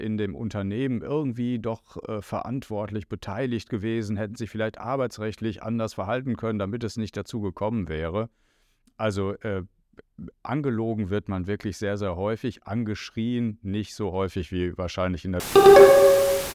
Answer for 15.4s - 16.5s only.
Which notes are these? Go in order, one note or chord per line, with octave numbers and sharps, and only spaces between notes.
G4
G4
C#5